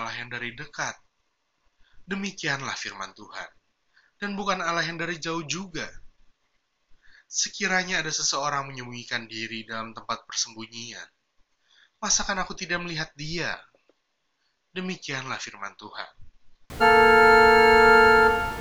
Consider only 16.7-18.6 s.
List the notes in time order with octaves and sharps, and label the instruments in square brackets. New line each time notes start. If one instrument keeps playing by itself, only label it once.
[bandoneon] A#3 A4 F6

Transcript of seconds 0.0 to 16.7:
Allah yang dari dekat? Demikianlah firman Tuhan. Dan bukan Allah yang dari jauh juga. Sekiranya ada seseorang menyembunyikan diri dalam tempat persembunyian, masakan aku tidak melihat dia? Demikianlah firman Tuhan.